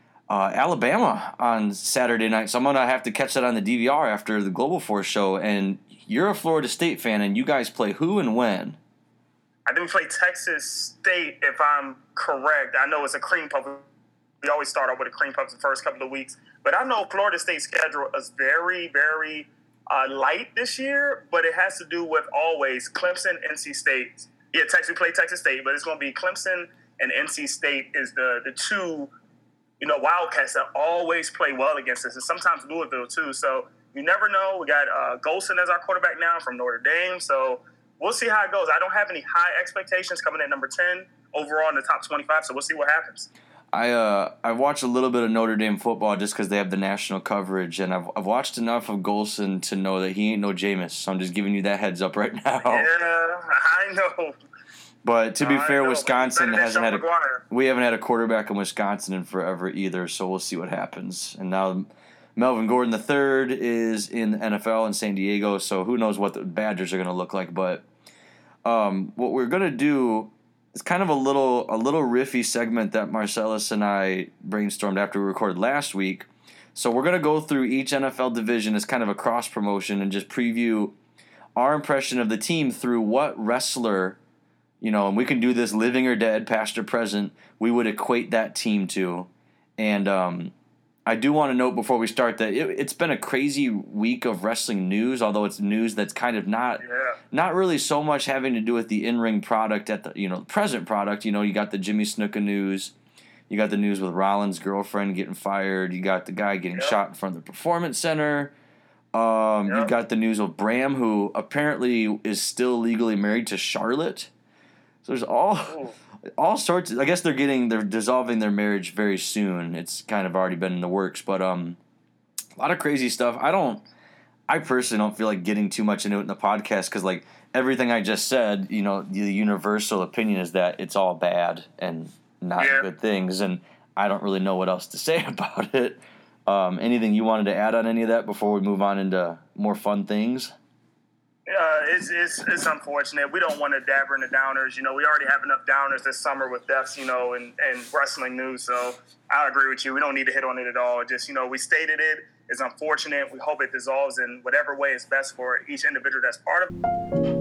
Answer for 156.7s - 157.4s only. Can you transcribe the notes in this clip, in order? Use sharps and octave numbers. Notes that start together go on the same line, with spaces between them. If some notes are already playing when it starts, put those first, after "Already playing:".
Already playing: G#2 F3 C4
F5
C3 E3 A#3 C#4 C#5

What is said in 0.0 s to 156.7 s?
uh, Alabama on Saturday night. So I'm gonna have to catch that on the DVR after the Global Force show. And you're a Florida State fan, and you guys play who and when? I think we play Texas State, if I'm correct. I know it's a cream puff. We always start off with a cream puff the first couple of weeks. But I know Florida State's schedule is very, very uh, light this year, but it has to do with always Clemson, NC State. Yeah, Texas, we play Texas State, but it's going to be Clemson and NC State is the, the two, you know, Wildcats that always play well against us, and sometimes Louisville too. So you never know. We got uh, Golson as our quarterback now from Notre Dame. So we'll see how it goes. I don't have any high expectations coming in number 10 overall in the top 25, so we'll see what happens. I uh, I watched a little bit of Notre Dame football just because they have the national coverage, and I've, I've watched enough of Golson to know that he ain't no Jameis. So I'm just giving you that heads up right now. Yeah, I know. But to be I fair, know, Wisconsin hasn't had a we haven't had a quarterback in Wisconsin in forever either, so we'll see what happens. And now Melvin Gordon III is in the NFL in San Diego, so who knows what the Badgers are going to look like. But um, what we're going to do is kind of a little a little riffy segment that Marcellus and I brainstormed after we recorded last week. So we're going to go through each NFL division as kind of a cross promotion and just preview our impression of the team through what wrestler you know, and we can do this living or dead, past or present, we would equate that team to. And um, I do want to note before we start that it, it's been a crazy week of wrestling news, although it's news that's kind of not Yeah. not really so much having to do with the in-ring product at the you know present product. You know, you got the Jimmy Snuka news, you got the news with Rollins' girlfriend getting fired, you got the guy getting shot in front of the performance center. Um, Yep. You've got the news of Bram, who apparently is still legally married to Charlotte. So there's all Ooh. all sorts. Of, I guess they're getting they're dissolving their marriage very soon. It's kind of already been in the works, but um, a lot of crazy stuff. I don't. I personally don't feel like getting too much into it in the podcast because like everything I just said, you know, the universal opinion is that it's all bad and not Yeah. good things, and I don't really know what else to say about it. Um, anything you wanted to add on any of that before we move on into more fun things? Uh, it's, it's, it's unfortunate. We don't want to dabber in the downers. You know, we already have enough downers this summer with deaths, you know, and, and wrestling news. So I agree with you. We don't need to hit on it at all. Just, you know, we stated it. It's unfortunate. We hope it dissolves in whatever way is best for each individual that's part of